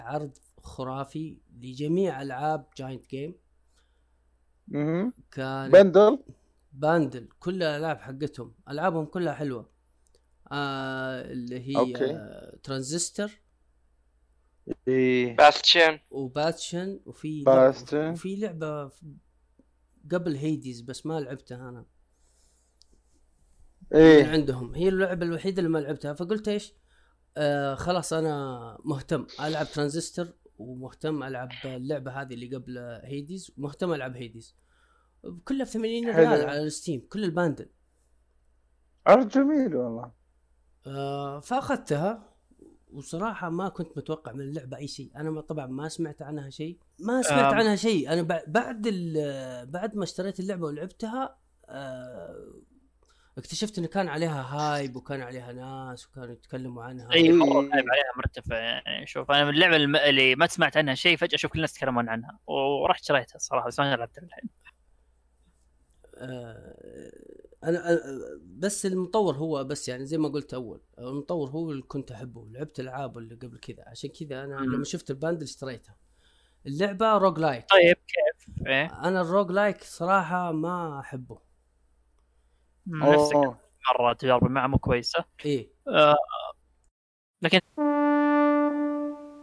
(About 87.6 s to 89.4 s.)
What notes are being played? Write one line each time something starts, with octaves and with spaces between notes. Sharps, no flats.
D4
D4